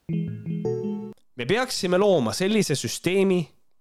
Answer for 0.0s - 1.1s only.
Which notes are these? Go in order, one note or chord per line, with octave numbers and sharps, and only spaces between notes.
E3 G#3
A2
E3 G#3
B2 F#4 A4
G#3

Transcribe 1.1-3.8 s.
me peaksime looma sellise süsteemi,